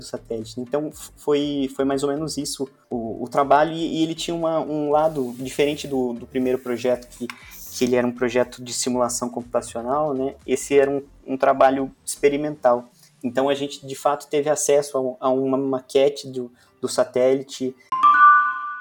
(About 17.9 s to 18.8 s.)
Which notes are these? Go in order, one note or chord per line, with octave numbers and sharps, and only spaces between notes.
C6
D6
F#6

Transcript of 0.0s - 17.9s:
do satélite. Então foi, foi mais ou menos isso o, o trabalho e, ele tinha uma, um lado diferente do, do primeiro projeto que, que ele era um projeto de simulação computacional, né? Esse era um, um trabalho experimental. Então a gente de fato teve acesso a, a uma maquete do, do satélite.